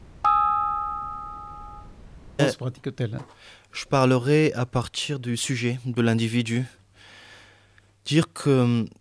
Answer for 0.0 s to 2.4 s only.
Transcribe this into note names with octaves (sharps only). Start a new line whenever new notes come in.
G#5 D#6 E6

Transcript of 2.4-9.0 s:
comment se pratique-t-elle? Je parlerai à partir du sujet, de l'individu. Dire que hum,